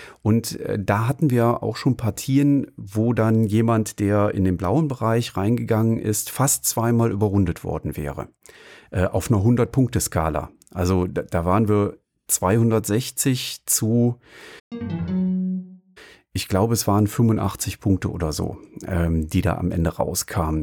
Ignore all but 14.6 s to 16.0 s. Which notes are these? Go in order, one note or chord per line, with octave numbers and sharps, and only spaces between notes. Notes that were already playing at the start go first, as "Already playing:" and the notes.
A#3
G2
E3
F2
F#3